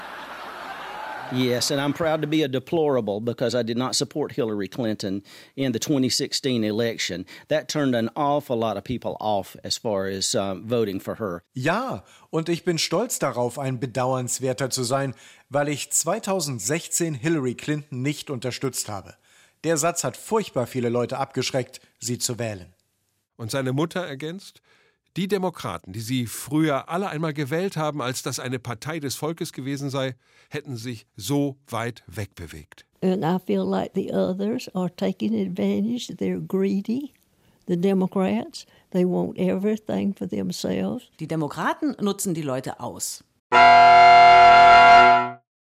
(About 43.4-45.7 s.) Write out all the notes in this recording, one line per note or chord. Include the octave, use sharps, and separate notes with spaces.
B2 F5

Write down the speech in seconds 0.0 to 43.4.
Yes, and I'm proud to be a deplorable because I did not support Hillary Clinton in the 2016 election. That turned an awful lot of people off as far as um, voting for her. Ja, und ich bin stolz darauf, ein Bedauernswerter zu sein, weil ich 2016 Hillary Clinton nicht unterstützt habe. Der Satz hat furchtbar viele Leute abgeschreckt, sie zu wählen. Und seine Mutter ergänzt, die Demokraten, die sie früher alle einmal gewählt haben, als das eine Partei des Volkes gewesen sei, hätten sich so weit wegbewegt. And I feel like the others are taking advantage. They're greedy. The Democrats, they want everything for themselves. Die Demokraten nutzen die Leute aus.